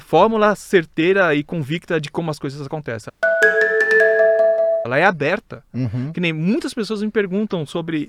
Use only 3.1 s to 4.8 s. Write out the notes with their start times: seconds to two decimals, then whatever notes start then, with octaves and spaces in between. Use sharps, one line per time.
3.23 E5 F#6
3.42 A4 G#6
3.61 A4 A6
3.81 A4 A6
3.91 A6
4.00 E5 G#6
4.19 E5
4.39 E5
4.58 E5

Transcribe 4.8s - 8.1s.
Ela é aberta. Uhum. Que nem muitas pessoas me perguntam sobre